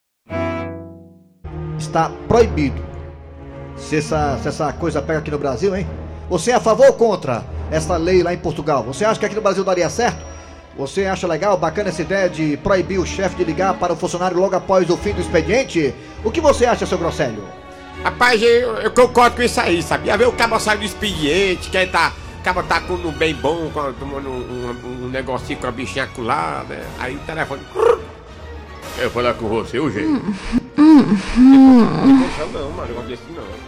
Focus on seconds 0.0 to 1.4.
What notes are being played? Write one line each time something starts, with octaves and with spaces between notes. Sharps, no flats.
F#2 E3 B3 E4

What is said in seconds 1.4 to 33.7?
Está proibido. Se essa, se essa coisa pega aqui no Brasil, hein? Você é a favor ou contra essa lei lá em Portugal? Você acha que aqui no Brasil daria certo? Você acha legal, bacana essa ideia de proibir o chefe de ligar para o funcionário logo após o fim do expediente? O que você acha, seu Grosselho? Rapaz, eu, eu concordo com isso aí, sabia? Ver o cabo sai do expediente, quer tá. O cabo tá com um bem bom, com- tomando um, um, um negocinho com a bichinha acolá, né? Aí o telefone. Quer falar com você, o jeito? Não, não, mano, negócio desse não.